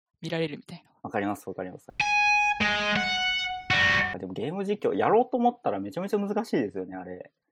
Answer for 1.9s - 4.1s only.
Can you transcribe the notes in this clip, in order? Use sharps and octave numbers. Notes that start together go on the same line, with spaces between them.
G#5
G#3
F#5
G3 F#4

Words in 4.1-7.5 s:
あでもゲーム実況やろうと思ったらめちゃめちゃ難しいですよね、あれ。